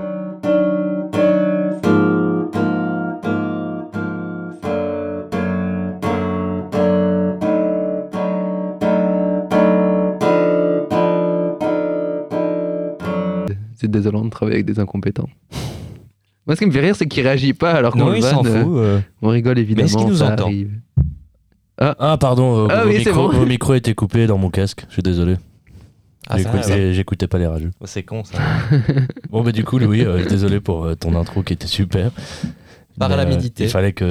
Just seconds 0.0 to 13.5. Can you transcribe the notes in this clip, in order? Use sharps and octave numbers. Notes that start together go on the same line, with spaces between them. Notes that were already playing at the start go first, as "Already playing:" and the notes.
Already playing: D#3 F#3 D4
D#3 F#3 D4
D#3 F#3 D4
G#2 F3 A#3
G#2 F3 A#3
G#2 F3 A#3
G#2 F3 A#3
F#2 D3 F#3 A#3
F#2 D3 F#3 A#3
F#2 D3 F#3 A#3
F#2 D3 F#3 A#3
D2 D3 F#3 B3 D#4
D2 D3 F#3 B3 D#4
D2 D3 F#3 B3 D#4
D2 D3 F#3 B3 D#4
D3 F3 B3 D#4
D3 F3 B3 D#4
D3 F3 B3 D#4
D3 F3 B3 D#4
F2 D3 F#3